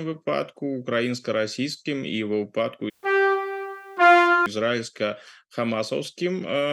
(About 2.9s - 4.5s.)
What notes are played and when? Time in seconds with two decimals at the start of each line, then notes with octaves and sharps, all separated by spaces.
3.05 G4
3.99 F4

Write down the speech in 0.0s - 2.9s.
выпадку украінска-расійскім і ва выпадку